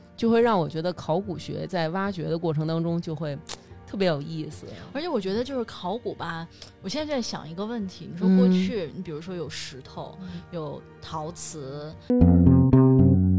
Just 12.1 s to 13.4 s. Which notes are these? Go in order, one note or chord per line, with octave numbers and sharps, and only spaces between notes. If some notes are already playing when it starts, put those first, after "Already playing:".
Already playing: B3
F2
C3
C3
F#2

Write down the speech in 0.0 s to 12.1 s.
就会让我觉得考古学在挖掘的过程当中就会特别有意思。而且我觉得就是考古吧，我现在在想一个问题，你说过去，你比如说有石头、有陶瓷、